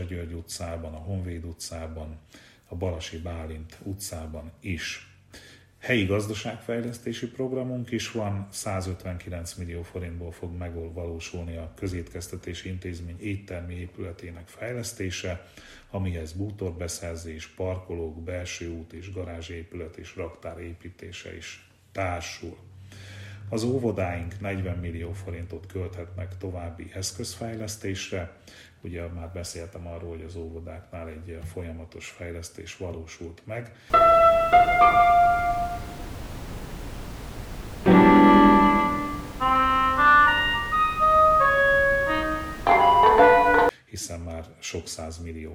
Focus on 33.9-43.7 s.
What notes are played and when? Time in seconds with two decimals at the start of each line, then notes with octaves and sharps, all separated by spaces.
33.94 E5
34.53 F5
34.81 D6
37.86 E1 E3 F#3 G3 D4 E4 G4
39.41 C4
39.98 D4
40.27 A#5
40.73 D#6
41.01 D#5
41.41 C#5
42.08 D#4
42.67 F#3 G#3 G4 F5
42.79 B5
43.03 A3 B3
43.18 D4 B4 F5
43.54 F3 A#4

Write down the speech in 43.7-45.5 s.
hiszen már sok száz millió